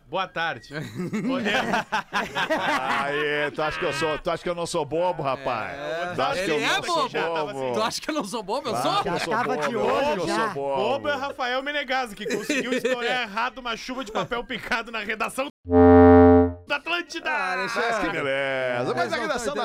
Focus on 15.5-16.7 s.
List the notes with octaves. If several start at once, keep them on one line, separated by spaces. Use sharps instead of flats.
F2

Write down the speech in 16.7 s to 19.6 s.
da Atlântida. Ah, Mas que beleza. Mas a redação da.